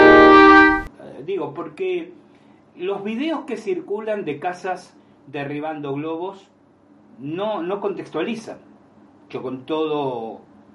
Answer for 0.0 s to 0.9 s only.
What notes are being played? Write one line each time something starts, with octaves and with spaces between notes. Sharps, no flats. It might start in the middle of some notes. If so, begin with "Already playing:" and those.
Already playing: A#2 G#3 D#4 G4